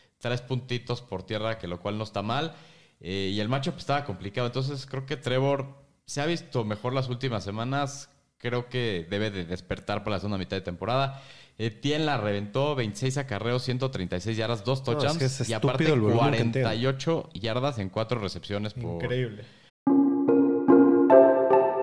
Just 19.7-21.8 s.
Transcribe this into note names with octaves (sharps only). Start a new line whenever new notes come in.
C#4 F4 A#4
C#4 F4 A#4
C#4 F4 A#4
G4 C5 E5 A5
G4 C5 E5 A5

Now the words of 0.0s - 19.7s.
tres puntitos por tierra, que lo cual no está mal. Eh, y el matchup estaba complicado, entonces creo que Trevor se ha visto mejor las últimas semanas. Creo que debe de despertar para la segunda mitad de temporada. Etienne la reventó, 26 acarreos, 136 yardas, dos No, es touchdowns que es y aparte estúpido el volumen que tiene. 48 yardas en cuatro recepciones por, Increíble.